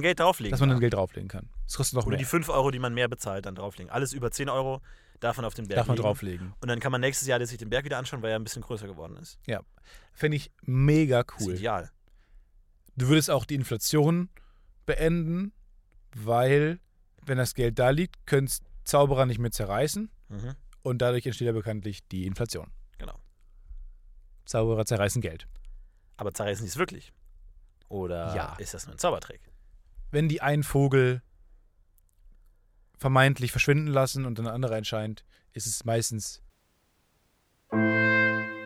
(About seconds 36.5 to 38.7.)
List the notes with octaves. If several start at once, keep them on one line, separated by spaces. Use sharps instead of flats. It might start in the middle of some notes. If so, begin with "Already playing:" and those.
A2 C5